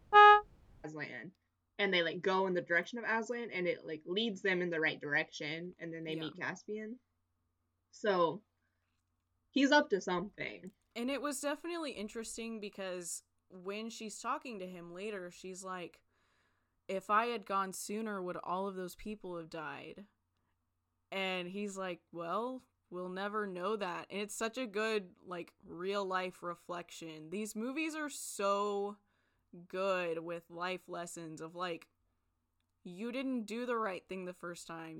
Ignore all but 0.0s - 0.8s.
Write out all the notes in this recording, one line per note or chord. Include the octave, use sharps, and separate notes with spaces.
G#4